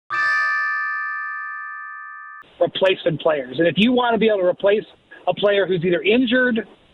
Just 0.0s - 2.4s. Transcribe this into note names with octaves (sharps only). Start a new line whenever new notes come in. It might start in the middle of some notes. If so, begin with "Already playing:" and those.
D6 D#6 G6 A6 D7 E7